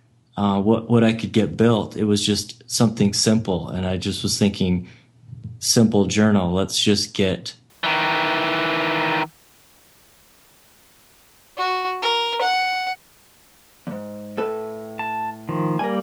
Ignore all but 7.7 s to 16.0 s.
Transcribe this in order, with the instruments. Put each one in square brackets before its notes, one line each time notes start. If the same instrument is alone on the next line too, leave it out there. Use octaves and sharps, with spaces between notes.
[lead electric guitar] D#3 E3
[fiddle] F#4
A#4
F#5
[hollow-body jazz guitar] E2 G#2
A2 A4 B4
[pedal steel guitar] A5
D#3 F3
[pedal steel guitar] G3 A#3 [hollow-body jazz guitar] A#4 G#5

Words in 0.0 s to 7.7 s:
uh, what what I could get built, it was just something simple, and I just was thinking, simple journal. Let's just get